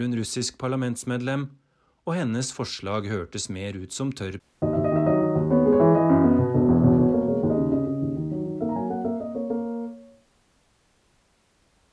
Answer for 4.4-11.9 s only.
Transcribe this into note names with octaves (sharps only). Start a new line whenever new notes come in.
D#2 D#5
D#2 E5
D#5
D#3 E5
F#3 D#5
D#3
D#2
B3 C#5
G#3
C#5
E3
E3 D#5
F#2
B3
B2
E1
E2
B2 C#5
E1 C#5
A#3 C#5
G#3 C#5
D#2
D#5
C#3
C#3 D#5
C#3
D#2
D#3
F#3
D#3
A#3 E5
A#5
F#3 G#5
A#3 F#5
A#3 E5
A#3 D#5
A#3 C#5
A#3